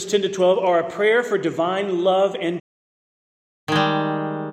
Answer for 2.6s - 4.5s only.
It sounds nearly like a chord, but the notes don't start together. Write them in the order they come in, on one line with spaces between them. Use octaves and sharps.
D#3 G#3 G3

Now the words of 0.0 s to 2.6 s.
10 to 12, are a prayer for divine love and